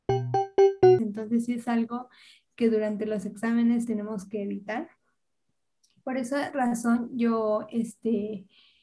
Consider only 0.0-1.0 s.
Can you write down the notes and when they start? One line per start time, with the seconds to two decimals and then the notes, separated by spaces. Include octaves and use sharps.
0.09 B2 G4 G5
0.34 G4 G5
0.58 G4 G5
0.83 B2 F#4 F#5